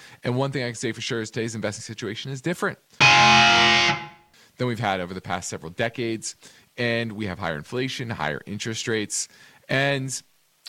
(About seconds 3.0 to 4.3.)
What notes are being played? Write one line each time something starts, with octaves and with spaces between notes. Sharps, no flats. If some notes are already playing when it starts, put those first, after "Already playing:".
F4 G#5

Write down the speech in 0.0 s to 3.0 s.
And one thing I can say for sure is today's investing situation is different